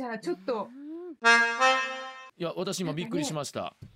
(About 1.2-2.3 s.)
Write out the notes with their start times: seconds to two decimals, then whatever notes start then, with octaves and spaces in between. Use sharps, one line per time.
1.25 A#3
1.60 C4